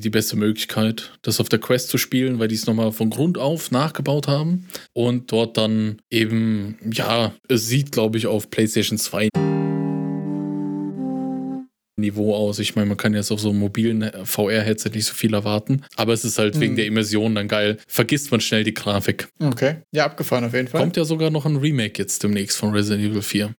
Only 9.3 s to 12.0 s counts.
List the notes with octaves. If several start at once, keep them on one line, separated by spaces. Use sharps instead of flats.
D#3 G3 C#4 F5
D4
C4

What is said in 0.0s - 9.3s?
die beste Möglichkeit, das auf der Quest zu spielen, weil die es nochmal von Grund auf nachgebaut haben und dort dann eben, ja, es sieht, glaube ich, auf PlayStation 2